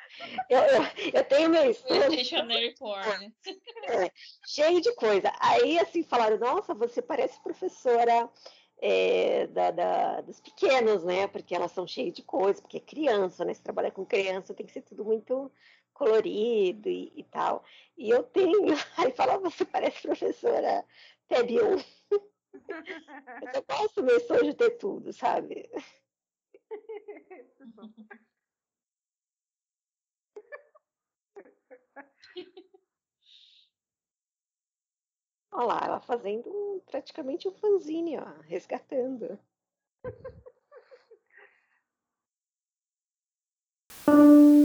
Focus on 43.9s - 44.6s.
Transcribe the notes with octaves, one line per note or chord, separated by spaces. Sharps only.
D4